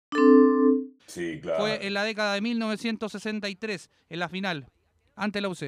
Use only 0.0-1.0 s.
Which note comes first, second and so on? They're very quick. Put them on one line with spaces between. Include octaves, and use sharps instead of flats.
D4 A4 C4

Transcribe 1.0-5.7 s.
Sí, claro. Fue en la década de 1963, en la final, ante la UC.